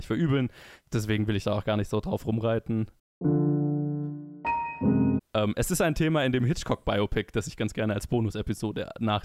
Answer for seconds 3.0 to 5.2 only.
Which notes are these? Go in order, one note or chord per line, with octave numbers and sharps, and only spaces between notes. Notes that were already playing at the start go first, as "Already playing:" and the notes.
D3 F3
A#5 D#7
F#2 C3 G#3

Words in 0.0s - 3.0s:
verübeln. Deswegen will ich da auch gar nicht so drauf rumreiten.